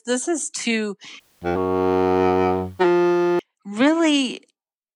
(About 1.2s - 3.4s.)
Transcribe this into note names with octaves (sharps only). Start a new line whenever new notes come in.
F2
F#2
F#3
F3